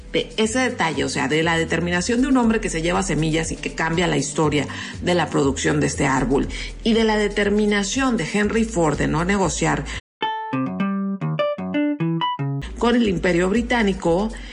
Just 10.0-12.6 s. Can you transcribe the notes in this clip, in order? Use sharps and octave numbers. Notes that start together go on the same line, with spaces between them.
A4
C3
F#2
G3
D#2
D5
F#2
D4
E3
B5
C#3